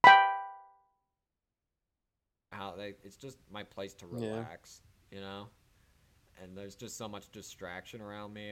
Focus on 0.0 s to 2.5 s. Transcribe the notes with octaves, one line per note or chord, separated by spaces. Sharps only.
G5 B5